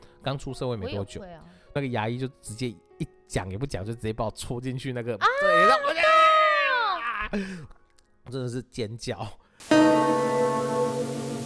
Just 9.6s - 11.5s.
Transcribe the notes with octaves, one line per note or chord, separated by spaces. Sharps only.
A2 C#3 A3 A#3 D#4 B4